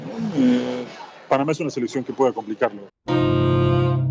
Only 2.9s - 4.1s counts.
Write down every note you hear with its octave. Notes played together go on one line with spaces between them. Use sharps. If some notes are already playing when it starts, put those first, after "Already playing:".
G1 A2 C3 E3 F3 D#4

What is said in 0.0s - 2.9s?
Eh, Panamá es una selección que puede complicarlo.